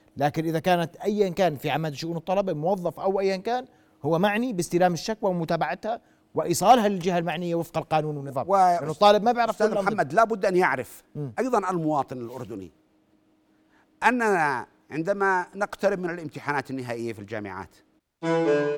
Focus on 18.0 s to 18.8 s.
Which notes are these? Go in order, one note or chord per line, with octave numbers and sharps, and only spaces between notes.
E3
D3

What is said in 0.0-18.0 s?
لكن إذا كانت ايا كان في عماد شؤون الطلبة موظف أو ايا كان هو معني باستلام الشكوى ومتابعتها وإيصالها للجهة المعنية وفق القانون والنظام. و- لأنه الطالب ما بيعرف أستاذ. محمد لابد أن يعرف مم. أيضا المواطن الأردني. أننا عندما نقترب من الامتحانات النهائية في الجامعات